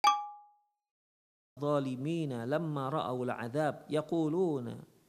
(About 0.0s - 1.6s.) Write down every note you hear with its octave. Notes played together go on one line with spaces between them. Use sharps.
G#5 D6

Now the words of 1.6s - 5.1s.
zalimina lamma ra'au al-'adzab yaquluna